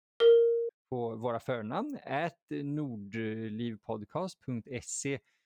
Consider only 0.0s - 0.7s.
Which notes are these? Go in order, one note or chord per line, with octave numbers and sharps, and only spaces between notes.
A#4